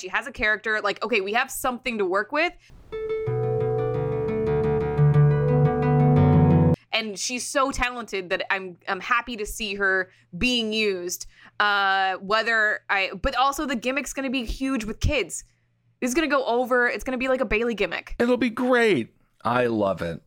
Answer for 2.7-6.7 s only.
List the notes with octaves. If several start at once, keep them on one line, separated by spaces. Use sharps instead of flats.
A4
A4
B2
A3
B2
D4
D2
A3
A3
D2
D2
D2
D3
D3
B4
B3
D3
B3
A3
F#2
E3
E3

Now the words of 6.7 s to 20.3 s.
And she's so talented that I'm I'm happy to see her being used. Uh whether I but also the gimmick's gonna be huge with kids. This is gonna go over. It's gonna be like a Bayley gimmick. It'll be great. I love it.